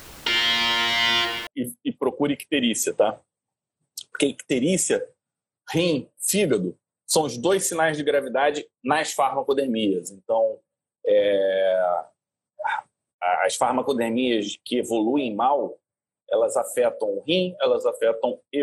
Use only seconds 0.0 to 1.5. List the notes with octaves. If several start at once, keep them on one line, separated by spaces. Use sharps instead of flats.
F4 A#4